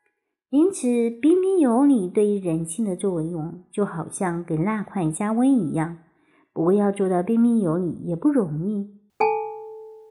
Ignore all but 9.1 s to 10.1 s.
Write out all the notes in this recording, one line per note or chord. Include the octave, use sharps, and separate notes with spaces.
A4 G#5 A5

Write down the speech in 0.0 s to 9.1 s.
因此，彬彬有礼对于人性的作用，就好像给蜡块加温一样。不过，要做到彬彬有礼也不容易。